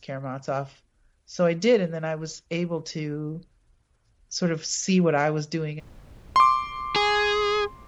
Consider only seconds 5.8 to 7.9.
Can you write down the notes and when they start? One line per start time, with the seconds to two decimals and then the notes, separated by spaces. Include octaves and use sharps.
6.36 C6 D6
6.96 G#4